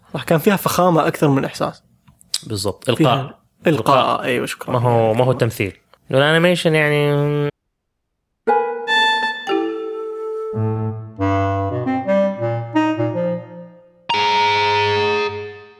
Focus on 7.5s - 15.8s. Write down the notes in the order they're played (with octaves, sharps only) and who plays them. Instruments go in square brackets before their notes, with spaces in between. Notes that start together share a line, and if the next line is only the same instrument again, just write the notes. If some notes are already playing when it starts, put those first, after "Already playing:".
[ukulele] A#4 B4 G#5
[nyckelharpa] A5
[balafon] E4 G4 G5 [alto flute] A4
[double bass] A2
[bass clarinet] G2
B2
C4
G3
A#2
D#4
A#2
F3
[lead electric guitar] G#4 A#5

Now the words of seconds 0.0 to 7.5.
صح كان فيها فخامة أكثر من إحساس. بالضبط. إلقاء. إلقاء. أيوه شكرا. ما هو ما هو تمثيل. ال animation يعني